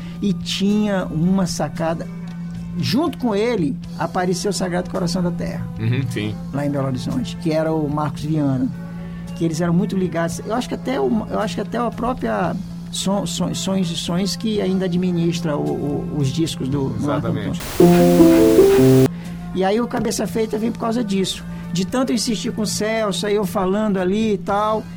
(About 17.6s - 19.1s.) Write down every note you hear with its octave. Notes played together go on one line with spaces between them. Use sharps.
F3
C4
E4
A4
G4
C3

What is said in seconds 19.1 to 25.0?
Antônio. E aí o Cabeça Feita vem por causa disso. De tanto insistir com o Celso, aí eu falando ali e tal,